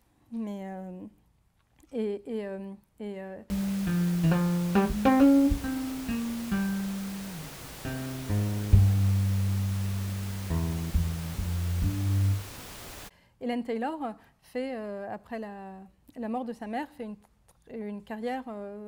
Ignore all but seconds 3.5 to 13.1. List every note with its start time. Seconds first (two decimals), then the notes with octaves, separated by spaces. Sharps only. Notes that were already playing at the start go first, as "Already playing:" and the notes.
Already playing: G3
3.87 F3
4.23 E3
4.31 F3
4.75 G3
4.90 G#3
5.05 C4
5.20 C#4
5.51 C#4
5.64 C4
6.08 A#3
6.51 G3
7.40 C#3
7.85 C3
8.29 G#2
8.73 G2
10.50 E2
10.94 E2
11.38 F2
11.82 G2